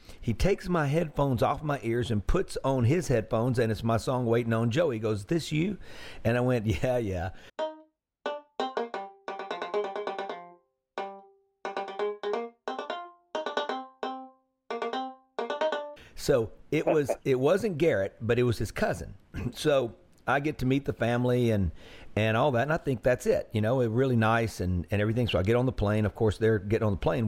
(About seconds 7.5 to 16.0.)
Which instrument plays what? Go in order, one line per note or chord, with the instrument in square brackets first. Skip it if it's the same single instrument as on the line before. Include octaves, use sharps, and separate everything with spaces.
[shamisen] D#4
D4
C4
A#3
G3
G3
G3
F3
F3
G#3
G3
G#3
G3
G3
F3
G3
G3
G3
G3
G#3
G#3
A#3
C4
D4
F4
D#4
D4
D4
C4
C4
A#3
A#3
C4
A#3
D4
D#4
D4